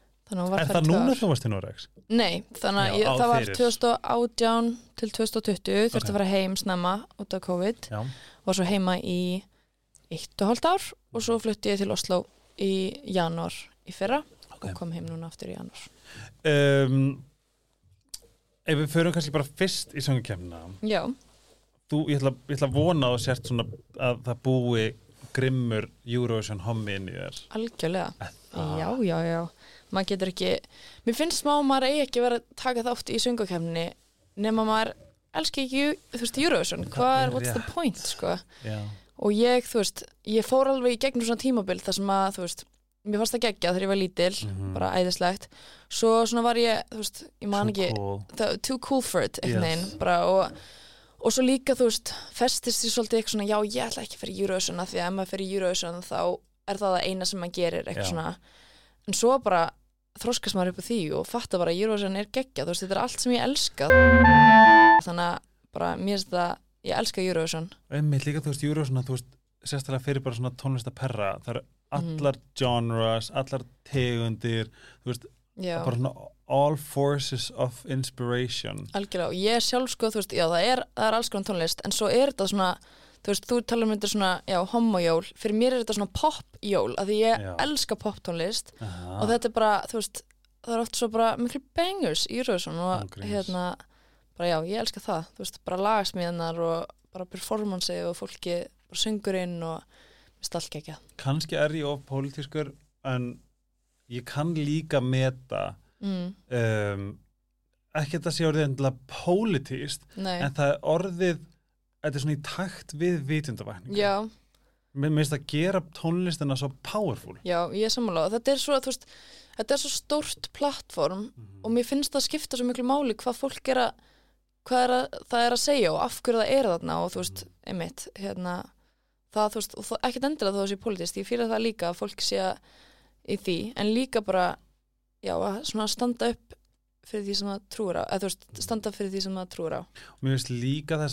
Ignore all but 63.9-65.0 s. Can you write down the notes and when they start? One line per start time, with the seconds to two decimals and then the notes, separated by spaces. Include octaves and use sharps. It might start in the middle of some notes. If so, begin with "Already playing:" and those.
Already playing: E2 C5
64.03 A#3
64.23 D3 A5
64.45 A3
64.65 E4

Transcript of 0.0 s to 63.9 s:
að Er það núna þú varst í Noregs? Nei, þannig að ég, það var fyrir. 2018 til 2020 þurfti Ok. að fara heim snemma út af COVID Já, var svo heima í eitt og hálft ár og svo flutti ég til Oslo í janúar í fyrra Ok. og kom heim núna aftur í janúar. Um, Ef við förum kannski bara fyrst í söngukemna Já, þú, ég, ætla, ég ætla að vona þú sért svona að það búi grimmur Eurovision hommi inn í þér. Algjörlega. Það- Já, já, já. Maður getur ekki, mér finnst smá að maður eigi ekki verið að taka þátt í söngakefni nema maður elski ekki þú veist Eurovision, hvað er what's the point sko? Já, og ég, þú veist, ég fór alveg í gegnum svona tímabil þar sem að, þú veist mér fannst það geggja þegar ég var lítil, Mhm. bara æðislegt svo svona var ég, þú veist, ég man Too ekki cool. það, too cool for it, einhvern Yes. veginn bara, og, og svo líka, þú veist festist ég svolítið eitthvað svona, já, ég ætla ekki að fyrir Eurovision af því að ef maður fyrir Eurovision þá er það það eina sem maður gerir, eitthvað Já. svona en svo bara þroskast maður upp á því og fatta bara Eurovision er geggja, þú veist, þetta er allt sem ég elska